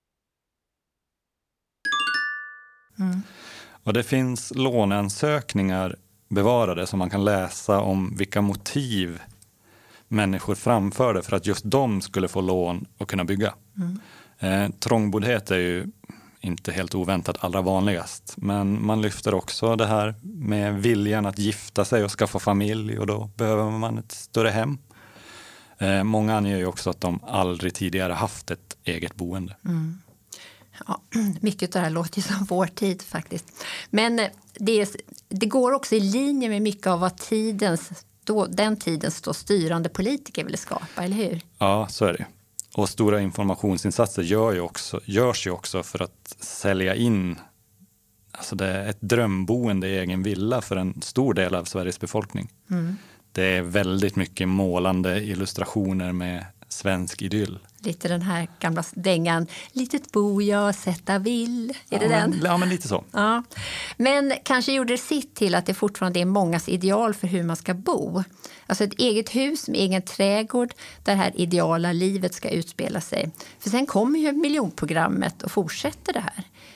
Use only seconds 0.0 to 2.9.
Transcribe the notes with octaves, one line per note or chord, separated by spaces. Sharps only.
G#6
D6
F7
F#6
A6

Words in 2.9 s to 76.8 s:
Mm. Och det finns låneansökningar bevarade som man kan läsa om vilka motiv människor framförde för att just de skulle få lån och kunna bygga. Mm. Eh, trångboddhet är ju inte helt oväntat allra vanligast. Men man lyfter också det här med viljan att gifta sig och skaffa familj och då behöver man ett större hem. Eh, många anger ju också att de aldrig tidigare haft ett eget boende. Mm. Ja, mycket av det här låter ju som vår tid faktiskt. Men eh, det, det går också i linje med mycket av vad tidens, då, den tidens då styrande politiker ville skapa, eller hur? Ja, så är det. Och stora informationsinsatser gör ju också, görs ju också för att sälja in alltså det är ett drömboende i egen villa för en stor del av Sveriges befolkning. Mm. Det är väldigt mycket målande illustrationer med svensk idyll. Lite den här gamla dängan, litet bo jag sätta vill. Är ja, det den? Ja, men lite så. Ja. Men kanske gjorde det sitt till att det fortfarande är mångas ideal för hur man ska bo. Alltså ett eget hus med egen trädgård där det här ideala livet ska utspela sig. För sen kommer ju miljonprogrammet och fortsätter det här.